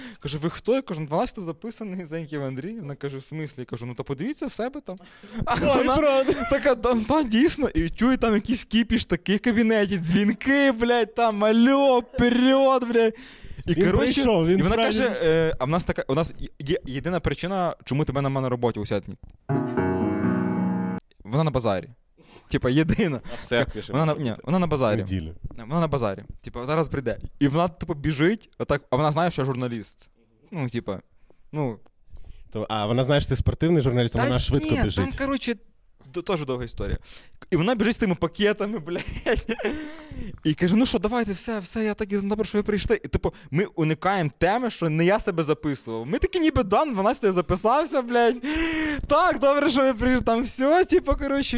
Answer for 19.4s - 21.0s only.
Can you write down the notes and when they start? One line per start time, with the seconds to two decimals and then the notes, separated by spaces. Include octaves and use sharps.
19.49 C#3
19.54 B2 E4
19.77 F#2
19.89 F#3
20.01 G#2
20.23 B2 F#3
20.57 F#3